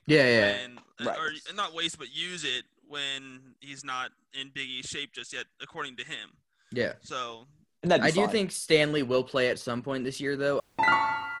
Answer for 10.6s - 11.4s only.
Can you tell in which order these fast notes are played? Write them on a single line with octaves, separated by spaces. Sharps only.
A5 B6 F6 C#6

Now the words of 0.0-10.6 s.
Yeah, yeah. and Right. or not waste but use it when he's not in Big East shape just yet, according to him. Yeah. So And that'd I do think Stanley will play at some point this year, though.